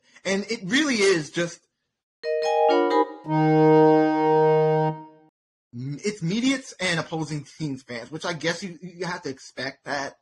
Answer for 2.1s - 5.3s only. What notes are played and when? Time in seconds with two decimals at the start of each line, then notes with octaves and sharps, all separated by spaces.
2.24 A#4 D#5
2.42 A#4 D#5 G5 G#5
2.69 D4 F4 A#4 C#5 F#5 B5
2.90 D#4 G4 A#4 C5 G#5 B5
3.27 D#3 D#4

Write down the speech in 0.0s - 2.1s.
and it really is just